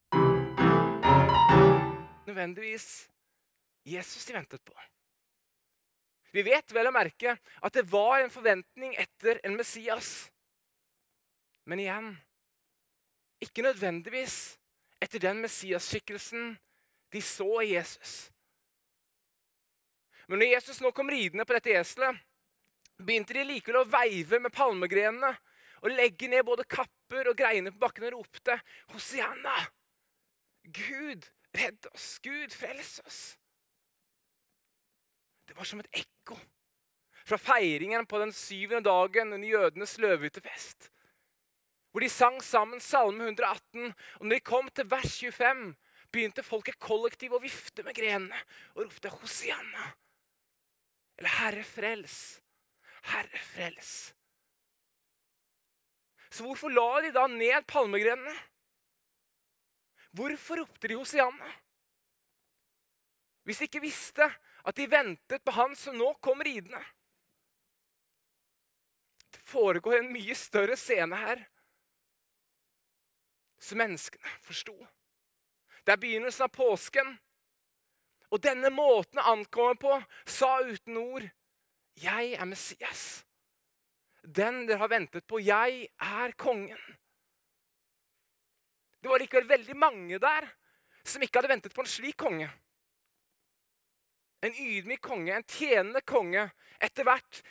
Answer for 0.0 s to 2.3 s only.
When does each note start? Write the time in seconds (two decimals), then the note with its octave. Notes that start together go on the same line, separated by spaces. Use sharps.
0.12 C#2 C3 E3 B5
0.57 C2 C3 E3 A3
1.03 F1 F2 C#3 A#5
1.29 B5
1.34 A#5
1.49 D#2 C#3 E3 G3 A5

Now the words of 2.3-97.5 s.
nødvendigvis Jesus de ventet på. Vi vet vel å merke at det var en forventning etter en Messias. Men igjen ikke nødvendigvis etter den Messias-skikkelsen de så i Jesus. Men når Jesus nå kom ridende på dette eselet, begynte de likevel å veive med palmegrenene og legge ned både kapper og greiner på bakken og ropte Hosianna! Gud, redd oss! Gud, frels oss! Det var som et ekko fra feiringen på den syvende dagen under jødenes løvehyttefest hvor de sang sammen Salme 118. Og når de kom til vers 25, begynte folket kollektivt å vifte med grenene og ropte Hosianna. Eller Herre frels, Herre frels. Så hvorfor la de da ned palmegrenene? Hvorfor ropte de Hosianna? Hvis de ikke visste at de ventet på han som nå kom ridende. Det foregår en mye større scene her som menneskene forsto. Det er begynnelsen av påsken. Og denne måten å ankomme på sa uten ord, 'Jeg er Messias'. Den dere har ventet på. Jeg er kongen. Det var likevel veldig mange der som ikke hadde ventet på en slik konge. En ydmyk konge, en tjenende konge, etter hvert